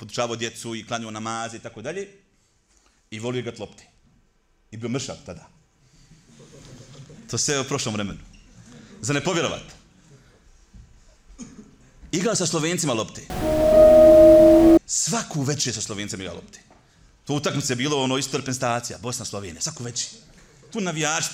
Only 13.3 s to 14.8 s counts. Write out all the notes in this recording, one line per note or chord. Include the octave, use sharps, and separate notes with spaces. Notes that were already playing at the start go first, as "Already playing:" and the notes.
Already playing: F#3 C#5
A#3 D#4
E5
G#3 B3 E4 D#5
G#3 B3 E4
A#3 E4
D#5
C#5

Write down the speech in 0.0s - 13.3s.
podučavao djecu i klanjao namaze i tako dalje. I volio ga tlopte. I bio mršav tada. To se je u prošlom vremenu. Za ne povjerovat. Igrao sa Slovencima lopte.